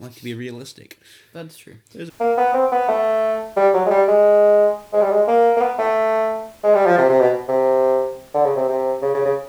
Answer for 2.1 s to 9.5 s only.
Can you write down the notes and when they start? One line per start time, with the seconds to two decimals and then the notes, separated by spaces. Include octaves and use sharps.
2.20 A#3
2.37 B3
2.54 C4
2.72 B3
2.88 A3
3.56 G3
3.74 F#3
3.86 G#3
3.90 G3
4.08 G#3
4.93 G#3
5.02 G3
5.11 G#3
5.28 A#3
5.57 A#3
5.61 B3
5.79 A3
6.63 G#3
6.75 G3
6.86 F3
6.98 C3
7.09 C3
7.20 B2
7.49 C3
8.34 D3
8.45 C#3
8.56 C3
8.69 C3
9.02 C#3
9.14 C#3
9.25 C#3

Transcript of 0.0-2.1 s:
like to be realistic. That's true. There's